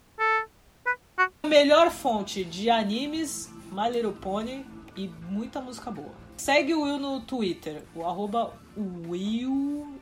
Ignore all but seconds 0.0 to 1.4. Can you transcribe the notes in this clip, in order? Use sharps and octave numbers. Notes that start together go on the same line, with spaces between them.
A4
B4
F#4